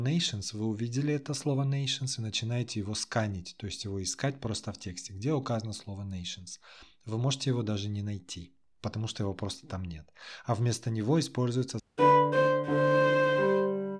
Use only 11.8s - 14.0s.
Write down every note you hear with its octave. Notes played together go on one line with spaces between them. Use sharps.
D3 B4
C5
D3 C5
G3